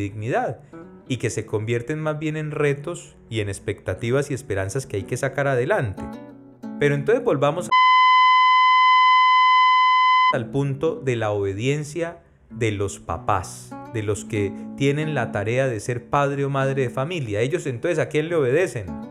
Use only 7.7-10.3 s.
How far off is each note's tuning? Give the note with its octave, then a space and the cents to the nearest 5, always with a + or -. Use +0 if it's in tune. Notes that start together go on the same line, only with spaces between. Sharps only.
B5 +45